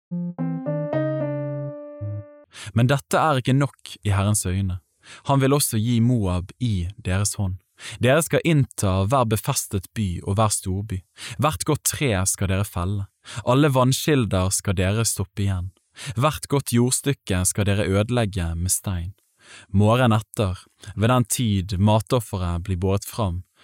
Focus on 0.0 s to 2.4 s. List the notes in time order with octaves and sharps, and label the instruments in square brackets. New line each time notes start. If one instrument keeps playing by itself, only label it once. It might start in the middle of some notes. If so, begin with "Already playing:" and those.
[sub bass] F3
[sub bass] E3 [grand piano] C4
[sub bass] D#3 [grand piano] D4
[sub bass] C#3 [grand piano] D#4
[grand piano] D4
[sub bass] G#2